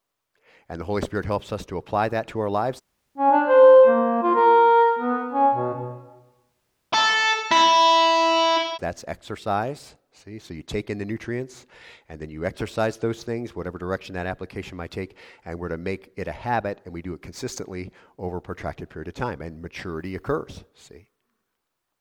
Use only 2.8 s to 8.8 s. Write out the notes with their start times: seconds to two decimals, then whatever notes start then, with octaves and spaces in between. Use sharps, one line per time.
3.18 C#4
3.32 D4
3.48 C5
3.87 A#3
4.22 F4
4.35 A#4
4.99 B3
5.32 C#4
5.54 B2
6.94 A4
7.51 E4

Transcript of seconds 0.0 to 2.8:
And the Holy Spirit helps us to apply that to our lives.